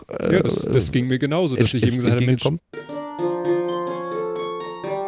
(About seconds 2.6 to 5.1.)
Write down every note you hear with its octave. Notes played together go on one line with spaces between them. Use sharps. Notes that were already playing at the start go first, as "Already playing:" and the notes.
A#4
D4
F3
F3
C6
C#4
A4
C#6
A#5
G3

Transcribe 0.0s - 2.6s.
Äh, Ja, das, das ging mir genauso, dass ich eben gesagt habe, Mensch,